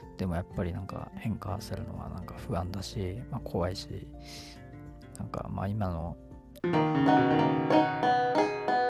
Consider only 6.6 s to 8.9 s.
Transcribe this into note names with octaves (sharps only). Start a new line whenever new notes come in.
F3
D#3 A#3
C#3
D#4 F#4 C#5
B2
D#3
C#3 A#3
D#4 F#4 C#5
B3
D#4 G#4
B3